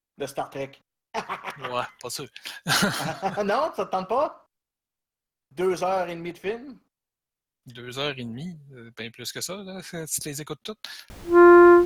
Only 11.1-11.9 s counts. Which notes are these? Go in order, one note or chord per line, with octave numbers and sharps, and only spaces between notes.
F4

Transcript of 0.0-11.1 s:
de Star Trek. Ouais, pas sûr. non, ça te tente pas? Deux heures et demie de film? Deux heures et demie, euh, bien plus que ça, là, si tu les écoutes toutes.